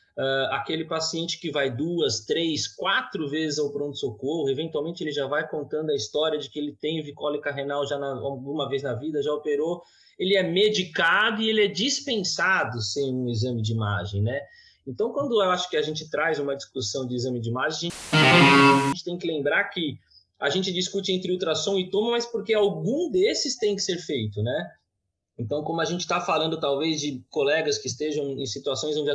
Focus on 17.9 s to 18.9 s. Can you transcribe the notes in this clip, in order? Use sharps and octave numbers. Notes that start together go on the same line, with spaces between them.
D#3
C3
F3
C#3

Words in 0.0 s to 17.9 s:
Uh, aquele paciente que vai duas, três, quatro vezes ao pronto-socorro, eventualmente ele já vai contando a história de que ele tem cólica renal já na, alguma vez na vida, já operou, ele é medicado e ele é dispensado sem um exame de imagem, né? Então, quando eu acho que a gente traz uma discussão de exame de imagem, a